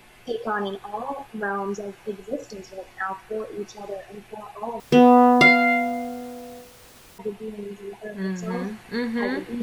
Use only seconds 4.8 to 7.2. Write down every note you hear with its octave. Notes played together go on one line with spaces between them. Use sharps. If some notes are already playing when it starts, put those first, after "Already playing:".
B3
F5